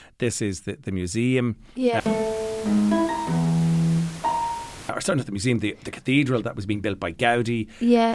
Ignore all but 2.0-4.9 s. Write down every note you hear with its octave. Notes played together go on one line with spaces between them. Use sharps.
A3
G#2
E4
A#5
E2
A#5